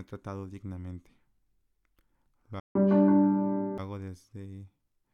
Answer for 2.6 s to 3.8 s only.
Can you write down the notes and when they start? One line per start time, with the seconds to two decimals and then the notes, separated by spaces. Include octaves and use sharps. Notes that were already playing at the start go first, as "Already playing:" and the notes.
2.75 G3
2.91 D4
3.08 D4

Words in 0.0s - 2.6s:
he tratado dignamente. Lo